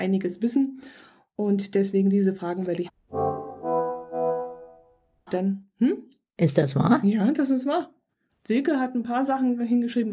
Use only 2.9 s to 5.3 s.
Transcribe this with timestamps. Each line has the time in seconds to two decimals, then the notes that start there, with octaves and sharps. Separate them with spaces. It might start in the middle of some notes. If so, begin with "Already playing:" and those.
3.10 F#2 D3 A3 C4 G4
3.61 E3 B3 E4 B4
4.12 E3 B3 E4 B4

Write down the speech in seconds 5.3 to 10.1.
dann. Hm? Ist das wahr? Ja, das ist wahr. Silke hat ein paar Sachen hingeschrieben,